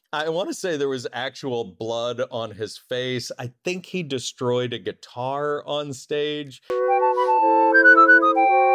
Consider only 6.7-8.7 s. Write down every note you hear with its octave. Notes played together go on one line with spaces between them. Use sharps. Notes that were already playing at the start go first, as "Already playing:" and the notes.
Already playing: F#4 B4
G5
A5
B5
A5
E4 A4 C5
G6
F#6
E6
F#6
D#6
G5
F#4 C5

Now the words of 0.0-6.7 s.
I want to say there was actual blood on his face. I think he destroyed a guitar on stage.